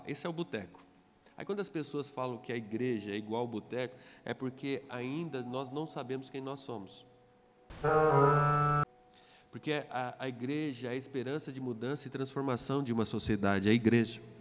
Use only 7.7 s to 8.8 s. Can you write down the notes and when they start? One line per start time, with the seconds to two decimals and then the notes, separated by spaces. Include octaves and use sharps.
7.84 D3
7.89 D#3
8.12 C#3
8.23 D3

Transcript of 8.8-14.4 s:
Porque a, a igreja é a esperança de mudança e transformação de uma sociedade, é a igreja.